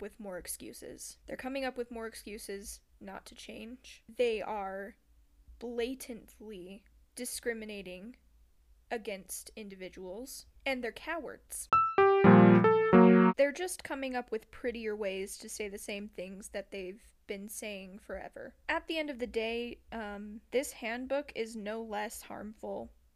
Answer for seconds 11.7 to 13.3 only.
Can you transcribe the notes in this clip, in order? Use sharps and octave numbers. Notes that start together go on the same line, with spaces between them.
E6
G4
A#2 F3 G3
A4
F#3 A#3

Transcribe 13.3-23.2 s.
They're just coming up with prettier ways to say the same things that they've been saying forever. At the end of the day, um, this handbook is no less harmful